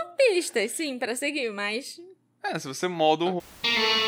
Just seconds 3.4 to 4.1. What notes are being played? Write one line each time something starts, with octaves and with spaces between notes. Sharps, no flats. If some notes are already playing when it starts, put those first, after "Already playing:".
A#3
A3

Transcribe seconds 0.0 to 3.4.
pistas, sim, para seguir, mas. É, se você molda um okay.